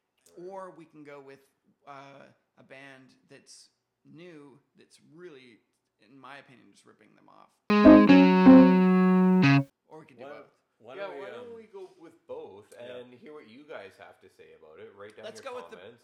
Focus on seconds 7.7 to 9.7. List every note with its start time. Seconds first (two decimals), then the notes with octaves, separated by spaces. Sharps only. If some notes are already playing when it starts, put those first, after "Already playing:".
Already playing: G#3
7.84 C4 D#4
8.09 F#3 C#4
8.46 C4
9.43 C#3